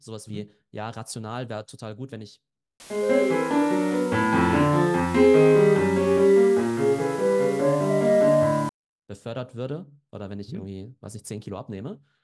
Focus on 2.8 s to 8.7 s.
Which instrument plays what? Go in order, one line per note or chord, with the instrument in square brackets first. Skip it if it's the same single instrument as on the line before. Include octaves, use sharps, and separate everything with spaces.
[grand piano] G#3
[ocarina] C5
[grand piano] C4 [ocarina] C#5
[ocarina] G4
[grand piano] E3 [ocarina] A4
[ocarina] A#4
[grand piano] D4 [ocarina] A#4
[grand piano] F#3
B3
A2
[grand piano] F2 [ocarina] A4
[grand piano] D3
F3
F2
[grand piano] C4 [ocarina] G#4
[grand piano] D#3
G3
F#2
[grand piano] C#4 [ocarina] G4
[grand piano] G3
A#3
A#2
[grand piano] C#3 [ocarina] G#4
[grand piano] E3 [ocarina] A4
[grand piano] G3 [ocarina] B4
[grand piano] C#3
[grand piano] D3 [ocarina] C#5
[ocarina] D5
[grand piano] G3 [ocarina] E5
[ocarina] D#5
[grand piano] A#3 [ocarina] D#5
[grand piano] D3
A2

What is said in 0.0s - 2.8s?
Sowas wie, Mhm. ja, rational wäre total gut, wenn ich